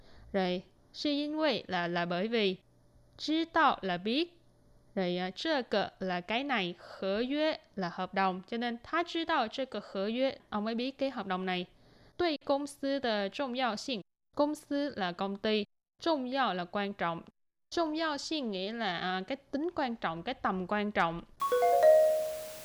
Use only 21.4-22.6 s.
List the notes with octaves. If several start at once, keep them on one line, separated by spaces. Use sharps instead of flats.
C#6
B4
F5
C#5
D#5